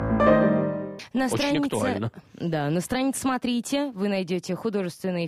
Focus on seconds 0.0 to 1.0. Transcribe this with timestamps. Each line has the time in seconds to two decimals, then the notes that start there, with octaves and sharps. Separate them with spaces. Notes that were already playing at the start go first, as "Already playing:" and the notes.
Already playing: A1
0.10 A2
0.20 D5
0.26 D#3 C5 D#5
0.43 G3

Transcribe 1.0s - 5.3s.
На Очень странице, актуально. Да, на странице «Смотрите» вы найдете художественные